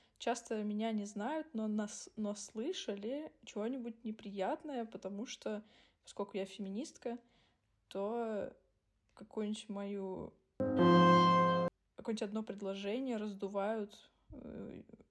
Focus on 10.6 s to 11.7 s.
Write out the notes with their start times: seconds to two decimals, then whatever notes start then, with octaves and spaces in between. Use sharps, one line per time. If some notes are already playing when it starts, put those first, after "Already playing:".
Already playing: G#2 C4
10.79 F3 C5